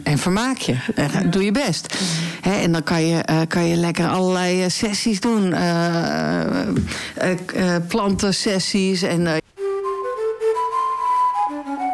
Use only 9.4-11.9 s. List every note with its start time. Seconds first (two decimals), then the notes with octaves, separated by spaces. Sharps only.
9.58 G4
9.84 C6
10.03 B4
10.16 A4
10.40 A4
10.55 B5
10.70 C6
10.98 B5
11.34 G#5
11.48 D4
11.65 C#4
11.79 F#5